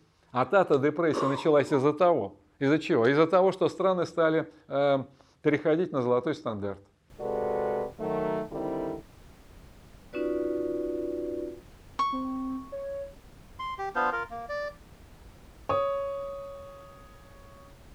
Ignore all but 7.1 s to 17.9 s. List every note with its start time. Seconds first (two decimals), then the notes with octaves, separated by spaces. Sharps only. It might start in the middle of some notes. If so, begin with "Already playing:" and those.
7.20 C3 G#3 F#4 A4 B4 D5
8.00 D#3 F#3 A3
8.52 D3 D#3 G3 C4 E4 A4
10.13 C#4 D#4 F4 F#4 B4 D5
11.99 C#6
12.12 C4
12.72 C#5
13.59 C6
13.78 G4
13.95 B3 D4 F4 C5
14.12 F4 A#4
14.30 A#3
14.49 D5
15.69 C#5 D#6